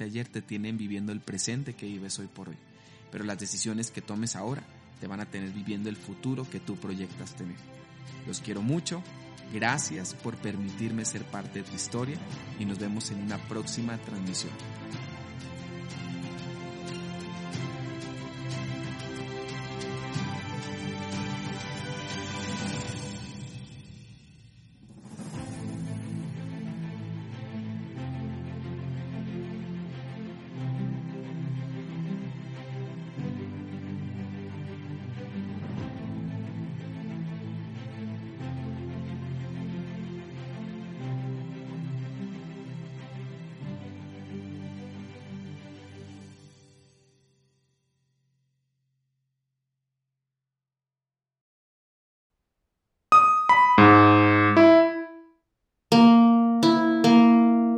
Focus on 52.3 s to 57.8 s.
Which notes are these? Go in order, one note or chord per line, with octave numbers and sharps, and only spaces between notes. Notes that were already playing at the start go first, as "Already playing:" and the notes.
D#6
B5
G#2
E4
A#3
E4
A#3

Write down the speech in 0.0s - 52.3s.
ayer te tienen viviendo el presente que vives hoy por hoy, pero las decisiones que tomes ahora te van a tener viviendo el futuro que tú proyectas tener. Los quiero mucho, gracias por permitirme ser parte de tu historia y nos vemos en una próxima transmisión.